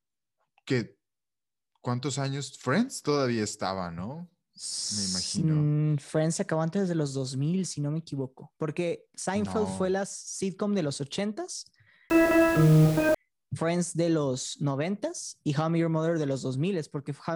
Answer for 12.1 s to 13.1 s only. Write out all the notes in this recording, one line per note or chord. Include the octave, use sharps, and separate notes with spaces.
E4
E4
D#3
D#4